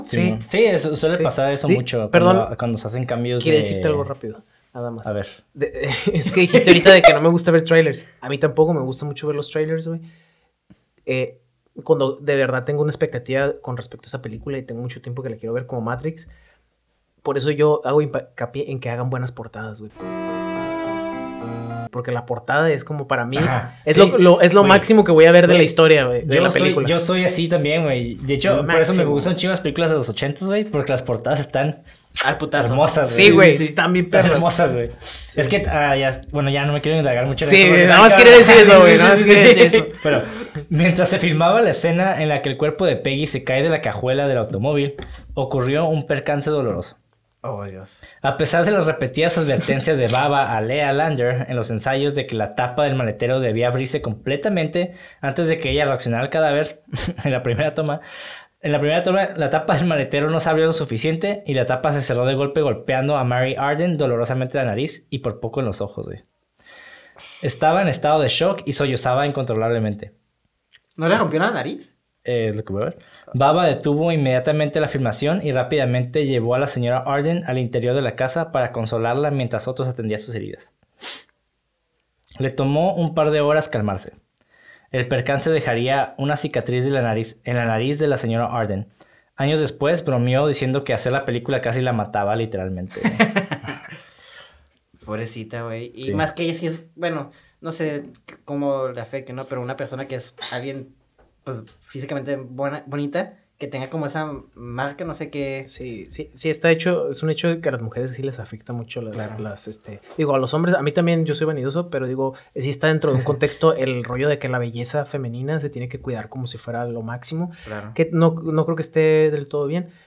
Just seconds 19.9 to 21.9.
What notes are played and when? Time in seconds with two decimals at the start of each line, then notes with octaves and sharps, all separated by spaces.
19.99 F#2 E4
20.28 F#2
20.56 C#3
20.84 G3
21.12 C4
21.41 A#2
21.70 F4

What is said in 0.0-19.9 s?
Sí. Sí, sí eso, suele Sí. pasar eso Di- mucho perdón. cuando, cuando se hacen cambios Quiero de- decirte algo rápido. Nada más. A ver. De- es que dijiste ahorita de que no me gusta ver trailers. A mí tampoco me gusta mucho ver los trailers, güey. Eh, cuando de verdad tengo una expectativa con respecto a esa película y tengo mucho tiempo que la quiero ver como Matrix. Por eso yo hago hincapié en que hagan buenas portadas, güey.